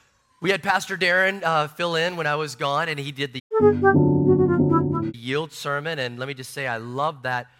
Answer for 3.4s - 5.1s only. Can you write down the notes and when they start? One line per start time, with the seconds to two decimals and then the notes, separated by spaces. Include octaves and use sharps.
3.51 A4
3.60 G1 G#4
3.81 G4
3.92 F2 D3 F#3
4.25 G1 F#4
4.37 F#4
4.46 F4
4.58 F2 D3 F#3
4.68 E4
4.90 A2 E4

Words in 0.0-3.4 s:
we had Pastor Darren uh, fill in when I was gone, and he did the